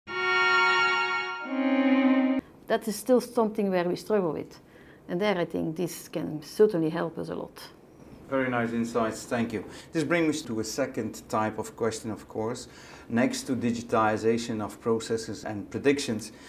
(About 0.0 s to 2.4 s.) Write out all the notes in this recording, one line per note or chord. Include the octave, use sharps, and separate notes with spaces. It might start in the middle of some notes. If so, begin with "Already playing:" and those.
F#4 G#5 A#5 C#6 F6
C4 C#4 D#4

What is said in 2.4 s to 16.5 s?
that is still something where we struggle with. And there I think this can certainly help us a lot. Very nice insights, thank you. This brings me to a second type of question, of course. Next to digitization of processes and predictions,